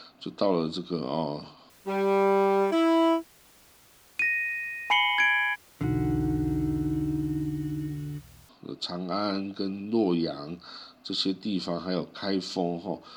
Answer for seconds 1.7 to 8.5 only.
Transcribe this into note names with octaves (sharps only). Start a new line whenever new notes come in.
G3
E4
A#6 D#7
G#5 B5 C7 C#7 F#7 G7
G#6 D7
B1 E2 D3 D#4 F#4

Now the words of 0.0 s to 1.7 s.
就到了这个哦